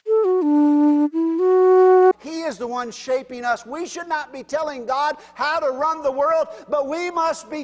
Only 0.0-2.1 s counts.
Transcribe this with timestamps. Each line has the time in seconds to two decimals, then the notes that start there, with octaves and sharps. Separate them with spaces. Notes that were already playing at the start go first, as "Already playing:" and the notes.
0.07 A4
0.24 F#4
0.42 D4
1.13 E4
1.39 F#4